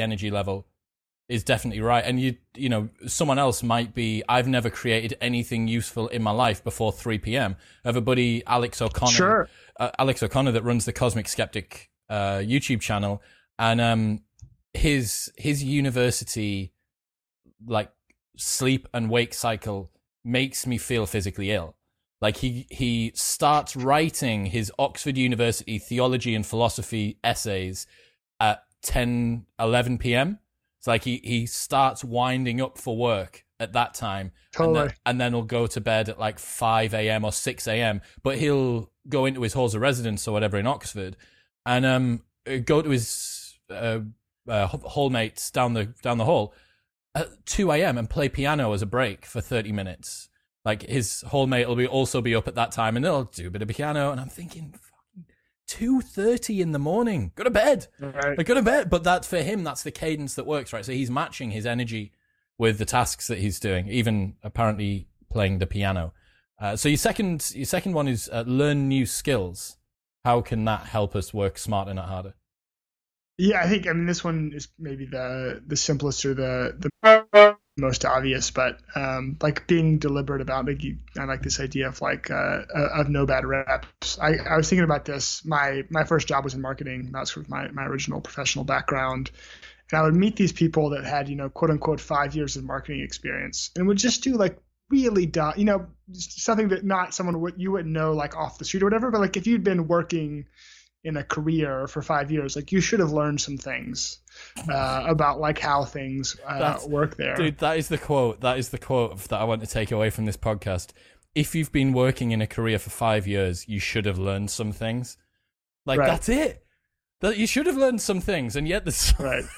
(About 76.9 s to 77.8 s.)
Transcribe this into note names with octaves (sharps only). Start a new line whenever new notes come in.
A3
G#3